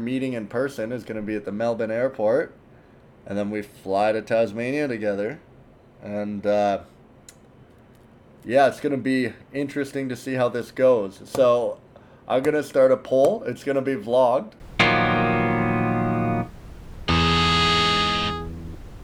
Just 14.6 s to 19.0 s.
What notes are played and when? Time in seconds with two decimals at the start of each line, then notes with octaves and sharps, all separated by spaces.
14.80 A#2 D#3 F3 F#3 A#3 B3
17.09 E2 G#2 G#4 A4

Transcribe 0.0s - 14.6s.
meeting in person is gonna be at the Melbourne airport, and then we fly to Tasmania together, and. Uh, yeah, it's to be interesting to see how this goes. So, I'm to start a poll. It's to be vlogged.